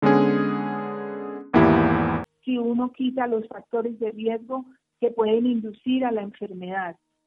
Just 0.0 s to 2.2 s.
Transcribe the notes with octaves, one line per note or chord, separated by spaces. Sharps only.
D3 G#3 B3 C#4 G#4
G#1 E2 A#3 E4 G4